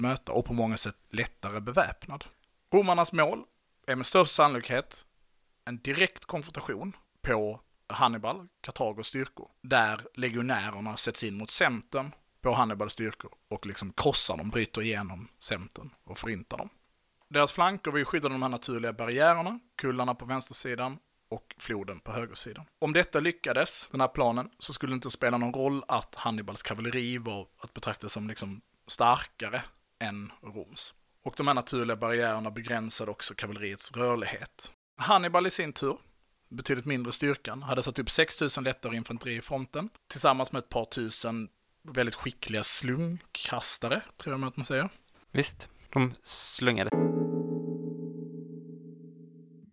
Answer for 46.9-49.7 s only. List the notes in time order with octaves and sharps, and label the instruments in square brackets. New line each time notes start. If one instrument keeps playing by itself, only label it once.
[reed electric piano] E3 B3 C#4 D4 G#4 A4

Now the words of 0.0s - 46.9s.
möta och på många sätt lättare beväpnad. Romarnas mål är med största sannolikhet en direkt konfrontation på Hannibal, Kartagos styrkor, där legionärerna sätts in mot centern på Hannibals styrkor och liksom krossar dem, bryter igenom centern och förintar dem. Deras flanker var ju skyddade av de här naturliga barriärerna, kullarna på vänstersidan och floden på högersidan. Om detta lyckades, den här planen, så skulle det inte spela någon roll att Hannibals kavalleri var att betrakta som liksom starkare än Roms. Och de här naturliga barriärerna begränsade också kavalleriets rörlighet. Hannibal i sin tur, betydligt mindre styrkan, hade satt upp 6000 lättare infanteri i fronten, tillsammans med ett par tusen väldigt skickliga slungkastare, tror jag att man säger. Visst, de slungade